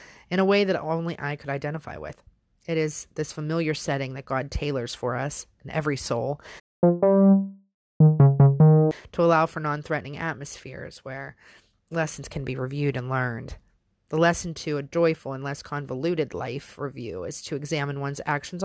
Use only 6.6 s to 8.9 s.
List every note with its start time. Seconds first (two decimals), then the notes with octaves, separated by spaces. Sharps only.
6.83 F3
7.02 G3
8.00 D#3
8.20 C#3
8.40 C#3
8.60 D#3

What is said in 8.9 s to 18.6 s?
to allow for non threatening atmospheres where lessons can be reviewed and learned. The lesson to a joyful and less convoluted life review is to examine one's actions